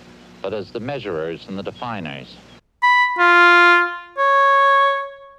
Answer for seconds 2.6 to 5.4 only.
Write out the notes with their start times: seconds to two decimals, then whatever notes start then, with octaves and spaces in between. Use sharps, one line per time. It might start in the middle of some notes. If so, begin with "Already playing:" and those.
2.83 B5
3.19 F4
4.18 C#5